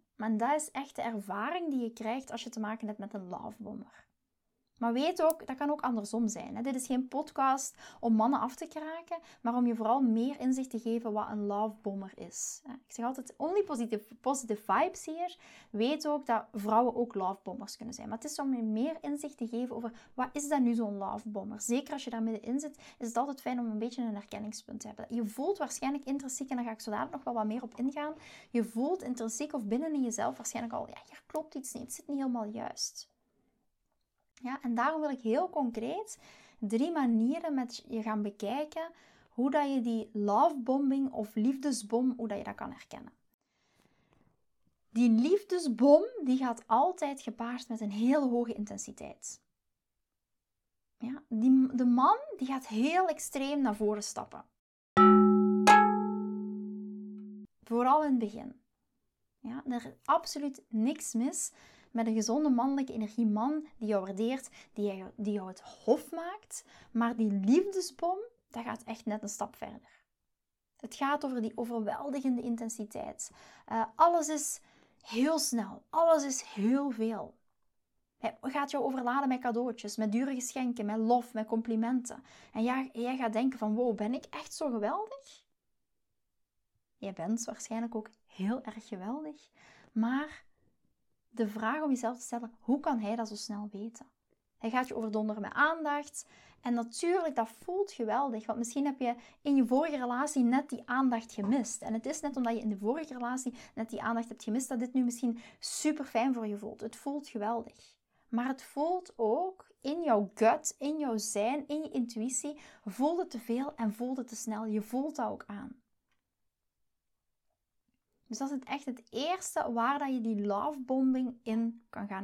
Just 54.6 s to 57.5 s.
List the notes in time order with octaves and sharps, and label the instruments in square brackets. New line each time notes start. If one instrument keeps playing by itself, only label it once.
[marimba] G#3 F#4 E6
[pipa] G#4 A4